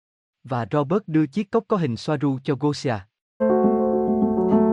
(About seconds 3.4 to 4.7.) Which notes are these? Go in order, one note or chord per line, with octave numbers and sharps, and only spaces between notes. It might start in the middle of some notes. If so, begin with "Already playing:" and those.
Already playing: A3 C5
F#4
A3
C5
F#4
A3
A3
F#3
A3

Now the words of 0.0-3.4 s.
Và Robert đưa chiếc cốc có hình Soaru cho Gosia.